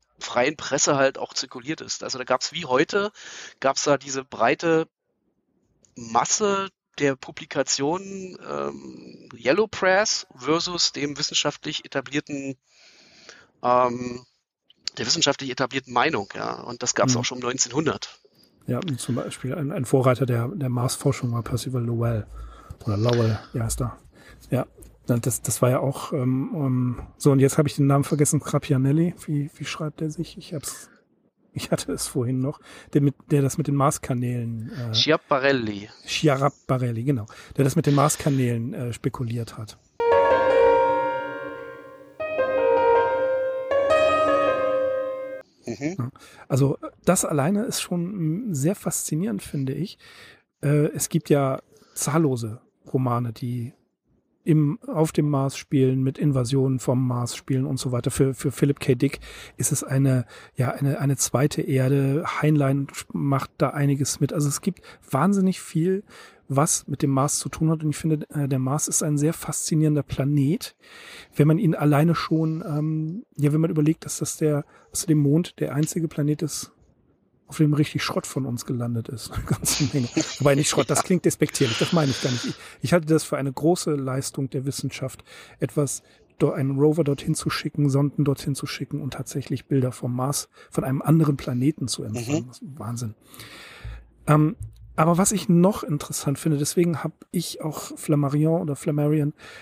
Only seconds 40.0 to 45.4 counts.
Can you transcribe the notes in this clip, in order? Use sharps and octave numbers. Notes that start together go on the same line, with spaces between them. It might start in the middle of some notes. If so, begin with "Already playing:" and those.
Already playing: A#4
C#5
C#5
C5
A#4
D#5
C5
A#4
A#4
C5
C#5
D#5
D#5
C#5
C5